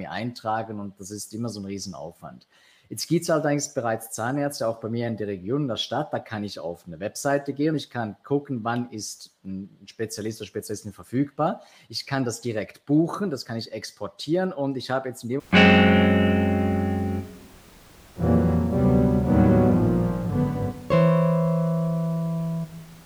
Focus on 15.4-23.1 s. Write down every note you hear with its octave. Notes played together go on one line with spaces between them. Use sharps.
F#2 F#3 G#3 C4
F2 A#2 E3 F#3 G3 A#3
D2 C3 F#3 G3 B3
D#2 A2 D#3 F#3 G3 B3
G#1 A#2 F3
G#1 F#2 D3 B3
E3 C5 C#5